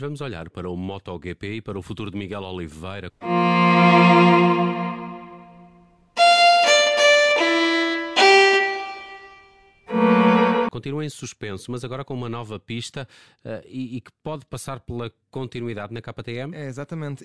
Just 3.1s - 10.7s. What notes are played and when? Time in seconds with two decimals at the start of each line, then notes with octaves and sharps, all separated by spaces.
3.26 F3 A#3 F4
6.17 F5
6.65 D5
6.97 D5
7.38 E4
8.16 G4
9.91 F#3 A3 A#3 B4